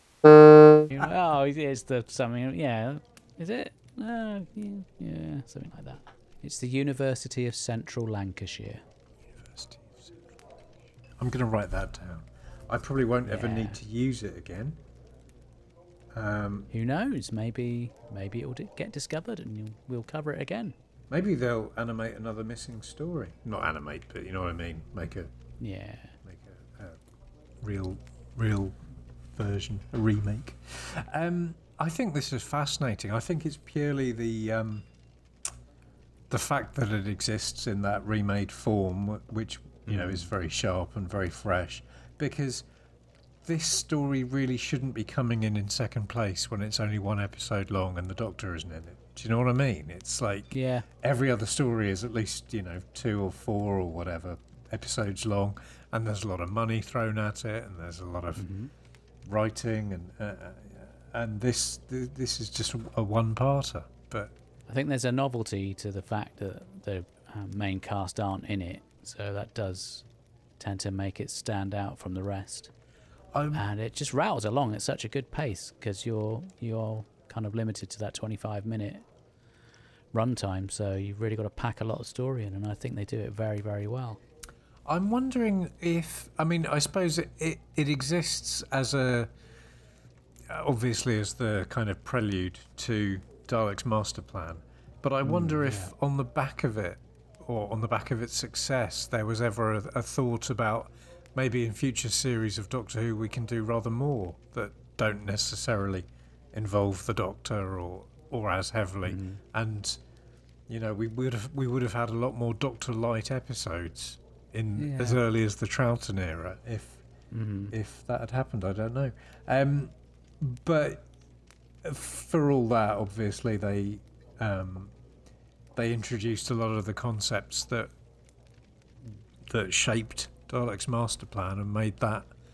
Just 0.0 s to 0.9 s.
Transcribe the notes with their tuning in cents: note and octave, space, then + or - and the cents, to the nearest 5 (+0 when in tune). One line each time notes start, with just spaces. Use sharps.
D#3 -40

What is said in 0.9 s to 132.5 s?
You know. Oh, it's the something. Yeah, is it? No, yeah, yeah, something like that. It's the University of Central Lancashire. University of Central I'm going to write that down. I probably won't ever Yeah. need to use it again. Um, Who knows? Maybe, maybe it'll get discovered, and you'll, we'll cover it again. maybe they'll animate another missing story. Not animate, but you know what I mean. Make a Yeah. make a, a real real version, a remake. Um, I think this is fascinating. I think it's purely the um, the fact that it exists in that remade form, which you know is very sharp and very fresh, because this story really shouldn't be coming in in second place when it's only one episode long and the Doctor isn't in it. Do you know what I mean? It's like Yeah. every other story is at least you know two or four or whatever episodes long, and there's a lot of money thrown at it, and there's a lot of writing, and uh, uh, and this this is just a one-parter. But I think there's a novelty to the fact that the uh, main cast aren't in it, so that does tend to make it stand out from the rest. I'm and it just rattles along at such a good pace because you're you're kind of limited to that 25 minute runtime, so you've really got to pack a lot of story in, and I think they do it very very well. I'm wondering if I mean I suppose it, it, it exists as a obviously as the kind of prelude to Dalek's master plan, but I hmm, wonder if on the back of it or on the back of its success there was ever a, a thought about maybe in future series of Doctor Who we can do rather more that don't necessarily involve the Doctor or or as heavily. And you know we would have we would have had a lot more Doctor Light episodes in Yeah. as early as the Troughton era if if that had happened I don't know. Um, but for all that obviously they um, they introduced a lot of the concepts that that shaped Dalek's master plan and made that